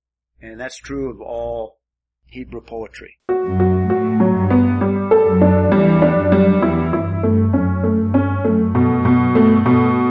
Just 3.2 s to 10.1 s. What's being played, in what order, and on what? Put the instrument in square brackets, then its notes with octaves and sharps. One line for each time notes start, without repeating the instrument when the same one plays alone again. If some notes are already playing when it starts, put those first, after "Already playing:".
[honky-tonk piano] F#4
[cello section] F#2 F#3
[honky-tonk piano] F#4
[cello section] A2 A3 [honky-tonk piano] F#4
[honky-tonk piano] F#3
[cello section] G2 G3
[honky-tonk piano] B3
G3
A4
[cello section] F#2 F#3
[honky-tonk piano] D4
[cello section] E2 E3 [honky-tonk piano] G3
[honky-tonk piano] D4
[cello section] F#2 F#3
[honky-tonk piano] G3
[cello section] E2 E3 [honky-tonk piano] E4
[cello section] G2 [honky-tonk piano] E4
[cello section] G2 [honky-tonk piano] A3
[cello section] F#2 [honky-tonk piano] C#4
[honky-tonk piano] A3
[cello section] G2
[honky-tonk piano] C#4
[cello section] F#2 [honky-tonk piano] A3
[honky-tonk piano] B2
[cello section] F#2
[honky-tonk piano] B2
[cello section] G2 [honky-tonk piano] A3
[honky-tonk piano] B2